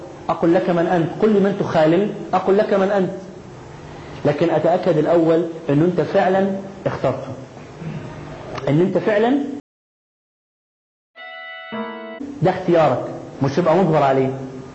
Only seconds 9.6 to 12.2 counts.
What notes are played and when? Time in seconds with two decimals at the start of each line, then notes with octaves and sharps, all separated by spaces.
11.16 E5 F#5
11.72 A3 A#3 E4 F4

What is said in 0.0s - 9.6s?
أقول لك من أنت. قل لي من تخالل. أقول لك من أنت. لكن أتأكد الأول انه أنت فعلا اخترته. إن أنت فعلا